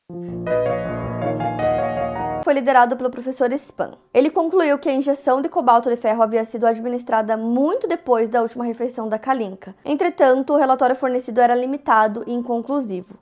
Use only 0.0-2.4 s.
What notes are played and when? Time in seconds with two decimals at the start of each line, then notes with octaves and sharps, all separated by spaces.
0.09 F3
0.28 A#1
0.47 A#1 B4 D#5
0.66 A#1 C#5 F5
0.85 A#1
1.03 A#1
1.22 D#3 C#5 F5
1.40 D#3 F5 G#5
1.59 D#2 D#5 F#5
1.78 D#2 C#5 F5
1.97 D#2 C#5 F5
2.15 D#2 F#5 A#5